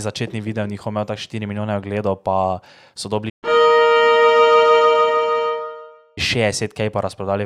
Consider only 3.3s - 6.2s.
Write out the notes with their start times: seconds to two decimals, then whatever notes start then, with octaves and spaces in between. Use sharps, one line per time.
3.45 A#4 D#5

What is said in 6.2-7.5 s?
60 k pa razprodali